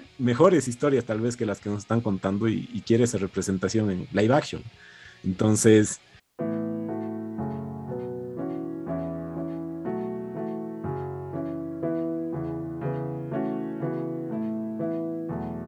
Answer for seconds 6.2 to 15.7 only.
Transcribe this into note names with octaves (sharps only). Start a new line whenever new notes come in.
A2 E3 B3 E4
A2 A3 F#4
F#2 C#3 A3 F#4
B2 F#3 B3
E3 C#4 F#4
E2 E3 C#4 E4
E3 C#4 E4
B2 F#3 A3 F#4
E3 A3 F#4
F#2 C#3 F#3
E3 C#4 E4
E3 B3 E4
E2 C#3 E3
C#3 E3 B3
E3 A3 C#4 F#4
C#3 E3 B3 F#4
A2 A3 E4
E3 B3 E4
E2 B2 F#3 A3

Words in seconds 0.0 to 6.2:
mejores historias tal vez que las que nos están contando y, y quiere esa representación en live action. Entonces,